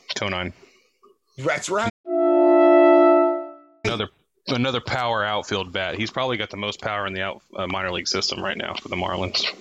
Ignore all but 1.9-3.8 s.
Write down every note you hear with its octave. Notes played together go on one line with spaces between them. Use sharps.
D4 F4 E5